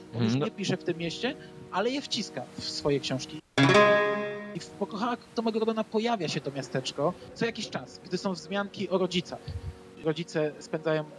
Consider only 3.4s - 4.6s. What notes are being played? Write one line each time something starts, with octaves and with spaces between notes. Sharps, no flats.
C#3
E3
F#3
G#3